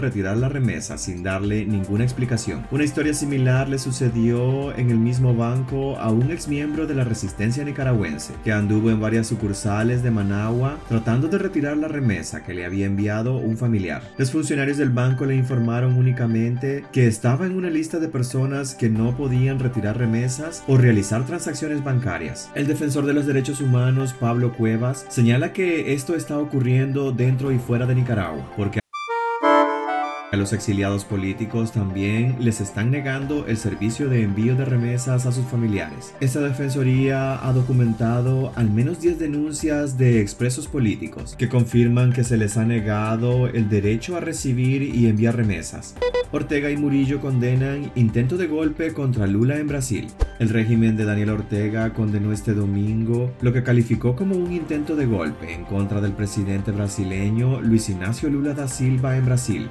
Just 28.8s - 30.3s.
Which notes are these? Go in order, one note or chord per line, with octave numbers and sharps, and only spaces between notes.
D6
A#4
D4 E4 A4 C6
A4
E5 F#5
D6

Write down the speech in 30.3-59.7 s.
a los exiliados políticos también les están negando el servicio de envío de remesas a sus familiares. Esta defensoría ha documentado al menos 10 denuncias de expresos políticos que confirman que se les ha negado el derecho a recibir y enviar remesas. Ortega y Murillo condenan intento de golpe contra Lula en Brasil. El régimen de Daniel Ortega condenó este domingo lo que calificó como un intento de golpe en contra del presidente brasileño Luis Ignacio Lula da Silva en Brasil,